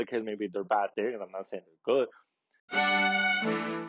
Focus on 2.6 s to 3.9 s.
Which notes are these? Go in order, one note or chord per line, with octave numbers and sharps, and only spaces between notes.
G3 D4 F#5
E3 A3 D4